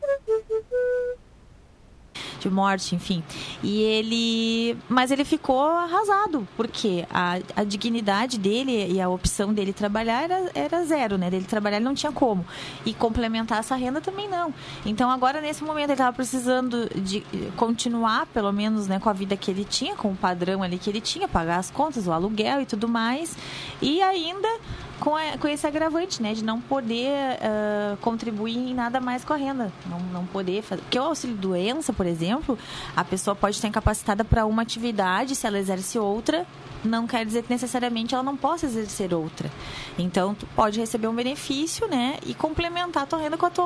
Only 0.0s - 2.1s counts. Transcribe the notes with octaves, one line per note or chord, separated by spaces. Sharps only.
D5
C#5
A4
A4
B4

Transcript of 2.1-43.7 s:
de morte, enfim. E ele, mas ele ficou arrasado, porque a, a dignidade dele e a opção dele trabalhar era, era zero, né? Dele trabalhar ele não tinha como. E complementar essa renda também não. Então agora nesse momento ele estava precisando de continuar, pelo menos, né, com a vida que ele tinha, com o padrão ali que ele tinha, pagar as contas, o aluguel e tudo mais. E ainda com, a- com esse agravante, né, de não poder ah, contribuir em nada mais com a renda, não, não poder fazer. Porque o auxílio doença, por exemplo, a pessoa pode estar incapacitada para uma atividade, se ela exerce outra, não quer dizer que necessariamente ela não possa exercer outra. Então, tu pode receber um benefício, né, e complementar a tua renda com a tua